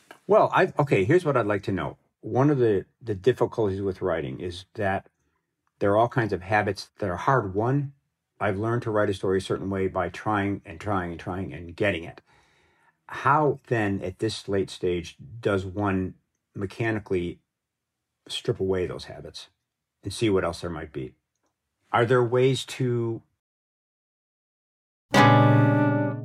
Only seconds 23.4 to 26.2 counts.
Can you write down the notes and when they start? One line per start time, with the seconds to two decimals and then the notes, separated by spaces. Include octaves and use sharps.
25.14 A#2 C#3 G3 G#3 B3 C#4 D4 G#4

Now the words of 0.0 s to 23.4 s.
Well, I okay. Here's what I'd like to know. One of the the difficulties with writing is that there are all kinds of habits that are hard won. I've learned to write a story a certain way by trying and trying and trying and getting it. How then, at this late stage, does one mechanically strip away those habits and see what else there might be. Are there ways to